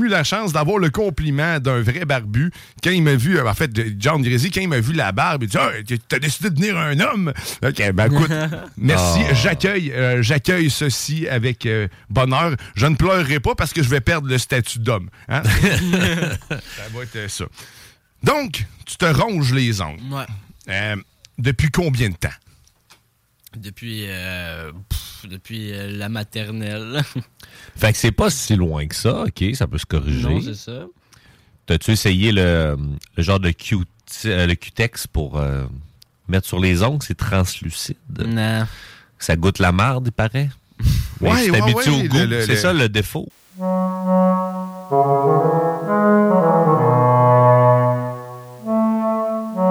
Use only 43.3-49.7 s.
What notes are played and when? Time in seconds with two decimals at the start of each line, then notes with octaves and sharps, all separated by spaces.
43.53 F#3
43.98 F#3
44.91 C#3
45.03 C#3
45.14 C#3
45.26 D#3
45.38 E3
45.84 G#3
46.30 F#3
46.41 E3
46.52 E3
46.65 D#3
46.76 B2
48.60 A3
49.53 F#3